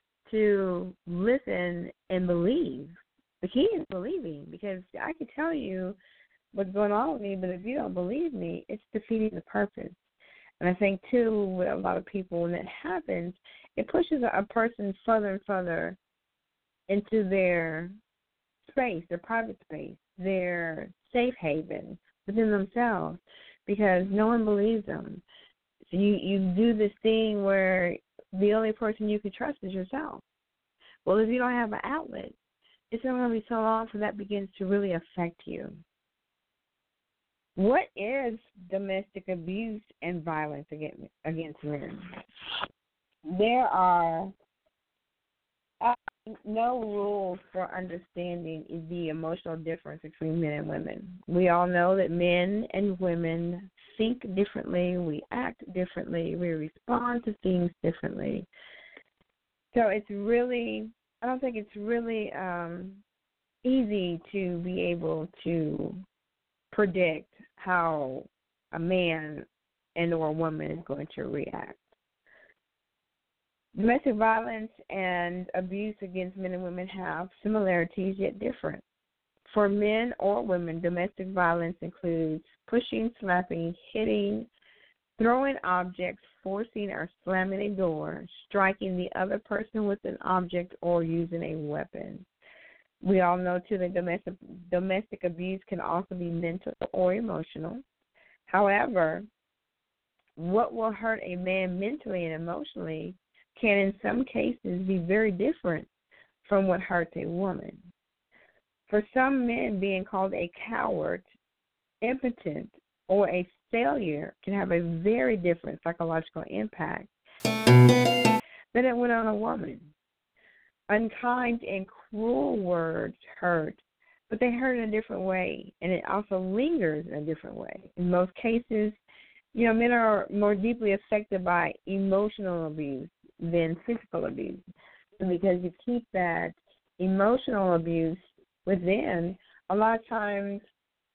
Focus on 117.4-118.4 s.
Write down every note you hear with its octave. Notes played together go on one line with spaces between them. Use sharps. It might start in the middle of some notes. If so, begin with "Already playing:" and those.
A3
B2
B3
F5
A3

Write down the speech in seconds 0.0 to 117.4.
to listen and believe. The key is believing because I can tell you what's going on with me, but if you don't believe me, it's defeating the purpose. And I think too, with a lot of people, when that happens, it pushes a person further and further into their space, their private space, their safe haven within themselves, because no one believes them. So you you do this thing where the only person you can trust is yourself. Well, if you don't have an outlet, it's not going to be so long for that begins to really affect you. What is domestic abuse and violence against against men? There are Uh, no rules for understanding the emotional difference between men and women. We all know that men and women think differently, we act differently, we respond to things differently. So it's really, I don't think it's really um, easy to be able to predict how a man and or a woman is going to react. Domestic violence and abuse against men and women have similarities yet different. For men or women, domestic violence includes pushing, slapping, hitting, throwing objects, forcing or slamming a door, striking the other person with an object, or using a weapon. We all know too that domestic domestic abuse can also be mental or emotional. However, what will hurt a man mentally and emotionally can in some cases be very different from what hurts a woman. For some men, being called a coward, impotent, or a failure can have a very different psychological impact